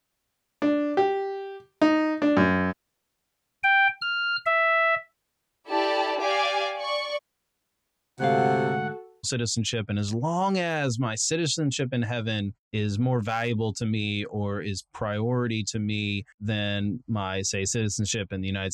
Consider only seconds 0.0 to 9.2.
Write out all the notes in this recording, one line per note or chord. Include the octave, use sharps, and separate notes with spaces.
D4
G4
D#4
D4
F#2
G5
F6
E5
E4 G4 A4 D5 A5
G4 D5 F5 G#5 D6
D5 C#6
D2 G#2 C3 F#4 A4 F5 F#5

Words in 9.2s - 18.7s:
citizenship, and as long as my citizenship in heaven is more valuable to me or is priority to me than my say citizenship in the United